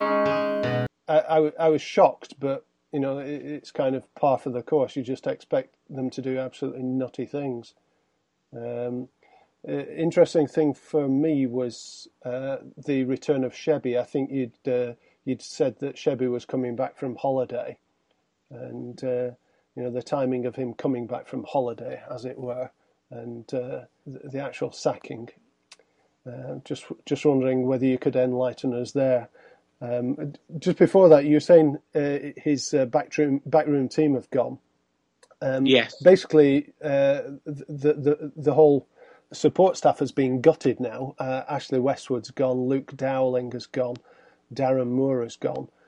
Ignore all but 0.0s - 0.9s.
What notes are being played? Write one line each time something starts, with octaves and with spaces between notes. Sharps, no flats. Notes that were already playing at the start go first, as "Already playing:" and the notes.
Already playing: G#3 C#4 D#4
G#3
B2